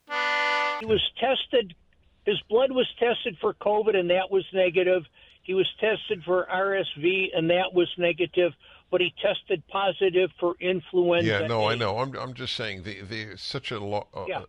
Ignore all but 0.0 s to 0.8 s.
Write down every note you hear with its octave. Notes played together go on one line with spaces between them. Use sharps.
B3 D4